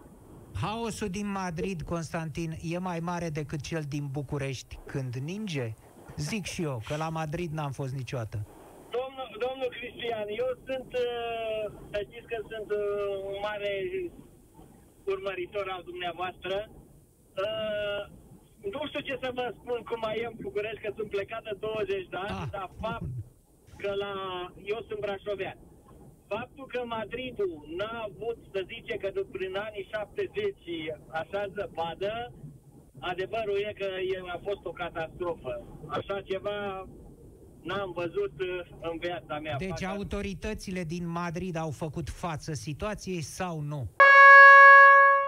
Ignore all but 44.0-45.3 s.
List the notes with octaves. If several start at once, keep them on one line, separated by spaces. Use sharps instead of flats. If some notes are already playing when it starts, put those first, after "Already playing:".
Already playing: C#5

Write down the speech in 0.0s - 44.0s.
Haosul din Madrid, Constantin, e mai mare decât cel din București când ninge? Zic și eu, că la Madrid n-am fost niciodată. Domnul, domnul Cristian, eu sunt, uh, să știți că sunt uh, un mare urmăritor al dumneavoastră. Uh, nu știu ce să vă spun cum mai e în București, că sunt plecat de 20 de ani, Ah. dar fapt că la... Eu sunt brașovean. Faptul că Madridul n-a avut, să zice că de prin anii 70 așa zăpadă, adevărul e că e, a fost o catastrofă. Așa ceva n-am văzut uh, în viața mea. Deci Fac- autoritățile din Madrid au făcut față situației sau nu?